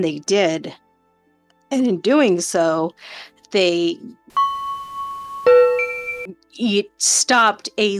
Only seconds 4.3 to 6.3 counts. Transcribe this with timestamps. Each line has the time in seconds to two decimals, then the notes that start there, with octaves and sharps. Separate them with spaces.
4.37 C#6
5.47 B4
5.79 D7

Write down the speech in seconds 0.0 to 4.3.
they did. And in doing so, they